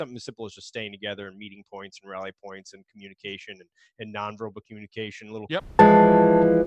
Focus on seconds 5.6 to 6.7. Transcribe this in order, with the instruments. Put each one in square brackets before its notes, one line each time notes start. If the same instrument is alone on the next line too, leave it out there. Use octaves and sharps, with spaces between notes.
[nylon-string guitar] E3 F3 G#3 [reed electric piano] A5